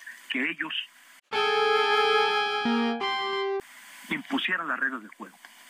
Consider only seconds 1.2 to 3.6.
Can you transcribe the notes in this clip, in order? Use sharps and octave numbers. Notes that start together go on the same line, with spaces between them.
G#4 A4 G5 G#5 E6
A#3
G4 C6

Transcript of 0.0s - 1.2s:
que ellos